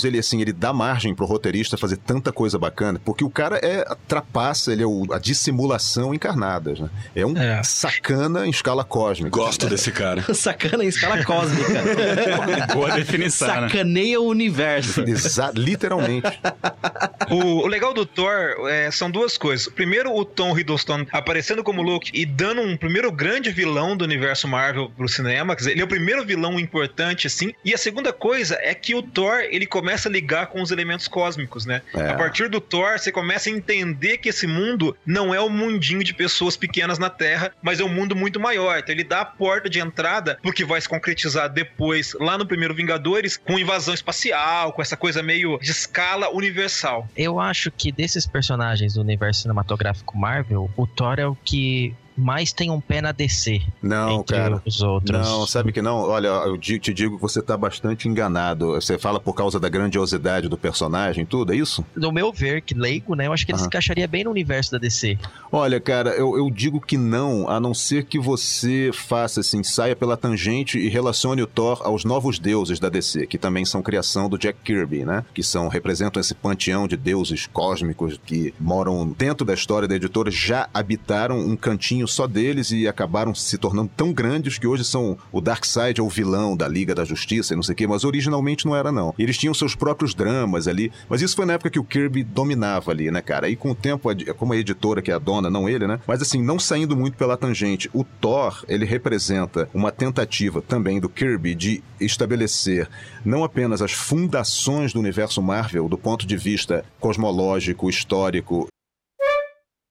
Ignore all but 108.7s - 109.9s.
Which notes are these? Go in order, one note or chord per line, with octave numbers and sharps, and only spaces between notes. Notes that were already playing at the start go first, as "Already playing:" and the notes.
C#5
D5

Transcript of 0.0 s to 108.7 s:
ele assim, ele dá margem pro roteirista fazer tanta coisa bacana, porque o cara é trapaça, ele é o- a dissimulação encarnada, né? É um É. sacana em escala cósmica. Gosto desse cara. Sacana em escala cósmica. Boa definição, né? Sacaneia o universo. Exa literalmente. O, o legal do Thor é, são duas coisas. Primeiro, o Tom Hiddleston aparecendo como Loki e dando um primeiro grande vilão do universo Marvel pro cinema. Quer dizer, ele é o primeiro vilão importante, assim. E a segunda coisa é que o Thor, ele começa a ligar com os elementos cósmicos, né? É. A partir do Thor, você começa a entender que esse mundo não é um mundinho de pessoas pequenas na Terra, mas é um mundo muito maior. Então ele dá a porta de entrada pro que vai se concretizar depois, lá no primeiro Vingadores, com invasão espacial, com essa coisa meio de escala universal. Eu acho que desses personagens do universo cinematográfico Marvel, o Thor é o que mais tem um pé na DC. Não, cara. os outros. Não, sabe que não? Olha, eu te digo que você tá bastante enganado. Você fala por causa da grandiosidade do personagem, tudo, é isso? No meu ver, que leigo, né? Eu acho que ele se encaixaria bem no universo da DC. Olha, cara, eu, eu digo que não, a não ser que você faça assim, saia pela tangente e relacione o Thor aos novos deuses da DC, que também são criação do Jack Kirby, né? Que são representam esse panteão de deuses cósmicos que moram dentro da história da editora, já habitaram um cantinho só deles e acabaram se tornando tão grandes que hoje são o Darkseid é o vilão da Liga da Justiça e não sei o quê, mas originalmente não era não. Eles tinham seus próprios dramas ali, mas isso foi na época que o Kirby dominava ali, né, cara? E com o tempo, como a editora que é a dona, não ele, né? Mas assim, não saindo muito pela tangente, o Thor, ele representa uma tentativa também do Kirby de estabelecer não apenas as fundações do universo Marvel do ponto de vista cosmológico, histórico